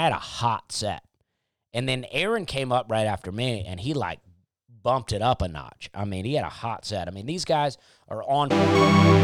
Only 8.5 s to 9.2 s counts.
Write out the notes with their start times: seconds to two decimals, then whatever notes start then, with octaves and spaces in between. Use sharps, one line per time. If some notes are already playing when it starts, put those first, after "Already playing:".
Already playing: G2 E3 G3
8.75 C#6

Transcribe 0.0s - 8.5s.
had a hot set, and then Aaron came up right after me, and he like bumped it up a notch. I mean, he had a hot set. I mean, these guys are on